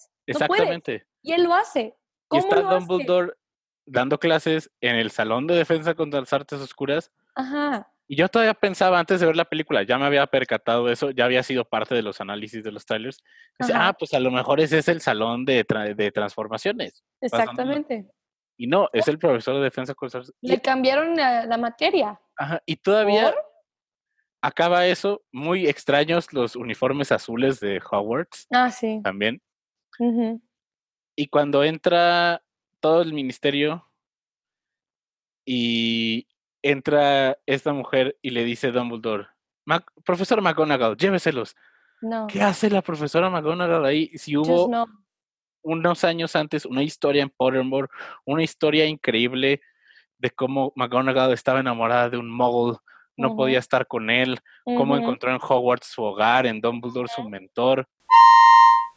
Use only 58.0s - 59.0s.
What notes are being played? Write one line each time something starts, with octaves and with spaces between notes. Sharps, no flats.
A#5 C6